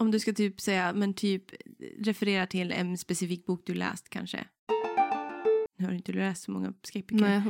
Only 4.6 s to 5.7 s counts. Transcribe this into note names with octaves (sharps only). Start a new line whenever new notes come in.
A4 A#5
F4 A5
D4 G5
D4 A5
F4
A4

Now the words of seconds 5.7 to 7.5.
Nu har du inte läst så många skräckböcker.